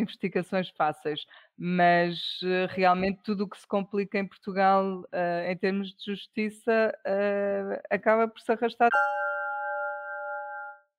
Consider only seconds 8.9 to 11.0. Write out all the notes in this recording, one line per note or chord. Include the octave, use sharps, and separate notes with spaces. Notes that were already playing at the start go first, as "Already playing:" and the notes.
D5 G#5 F6 G6